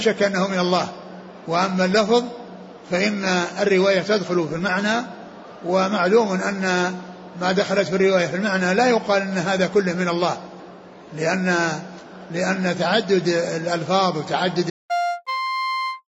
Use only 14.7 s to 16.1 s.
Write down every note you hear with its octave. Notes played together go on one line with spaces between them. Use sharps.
F5
C6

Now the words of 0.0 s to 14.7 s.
شك أنه من الله. وأما اللفظ فإن الرواية تدخل في المعنى ومعلوم أن ما دخلت في الرواية في المعنى لا يقال أن هذا كله من الله لأن لأن تعدد الألفاظ وتعدد